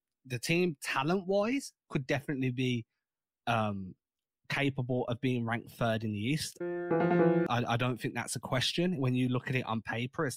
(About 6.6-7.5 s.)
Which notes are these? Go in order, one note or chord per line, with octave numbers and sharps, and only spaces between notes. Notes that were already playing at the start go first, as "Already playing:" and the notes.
Already playing: F3
E3
F3
F3
E3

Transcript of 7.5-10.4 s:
I, I, don't think that's a question when you look at it on paper as